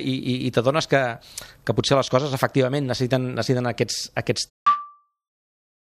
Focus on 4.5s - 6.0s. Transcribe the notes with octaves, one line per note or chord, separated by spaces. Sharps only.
D6